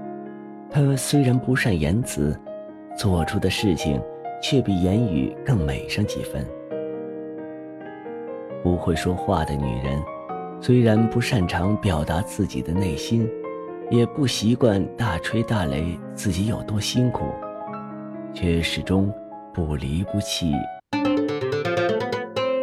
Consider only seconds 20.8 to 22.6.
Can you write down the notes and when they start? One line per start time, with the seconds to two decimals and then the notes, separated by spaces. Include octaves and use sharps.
20.93 D4
21.05 C4
21.17 A3
21.28 D3
21.41 C3
21.52 D3
21.65 F3
21.77 F3
21.89 A3
22.00 B3
22.12 B3
22.36 C4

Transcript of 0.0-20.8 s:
他虽然不善言辞，做出的事情却比言语更美上几分。不会说话的女人，虽然不擅长表达自己的内心。也不习惯大吹大擂自己有多辛苦，却始终不离不弃、